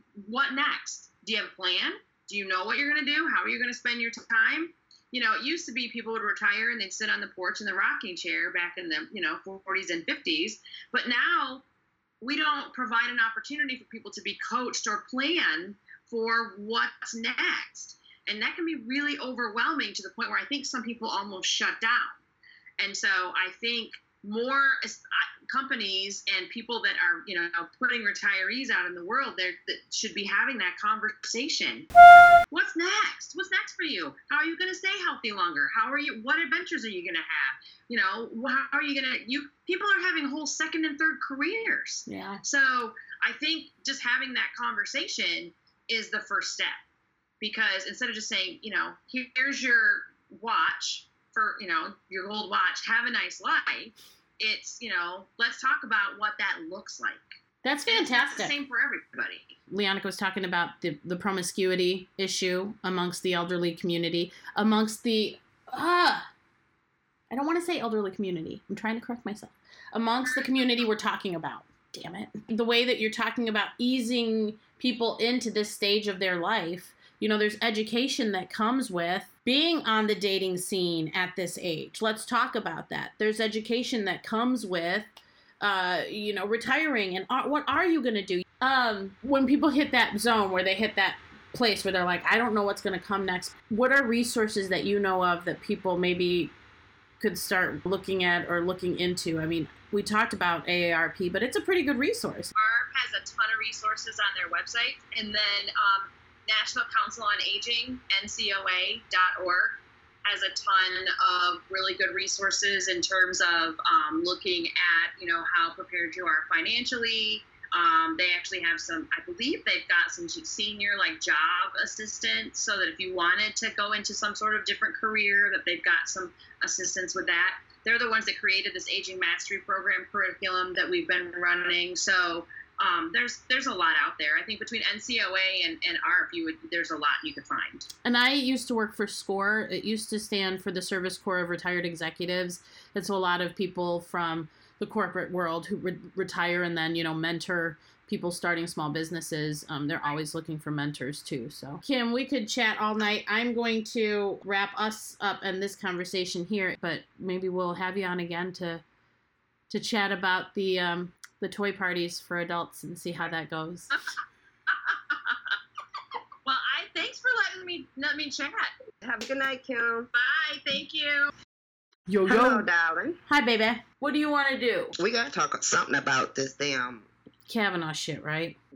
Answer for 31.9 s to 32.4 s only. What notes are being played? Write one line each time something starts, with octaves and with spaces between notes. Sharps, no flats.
F5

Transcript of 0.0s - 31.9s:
what next? Do you have a plan? Do you know what you're going to do? How are you going to spend your time? You know it used to be people would retire and they'd sit on the porch in the rocking chair back in the you know 40s and 50s but now we don't provide an opportunity for people to be coached or plan for what's next. And that can be really overwhelming to the point where i think some people almost shut down. And so i think more companies and people that are you know putting retirees out in the world there that should be having that conversation.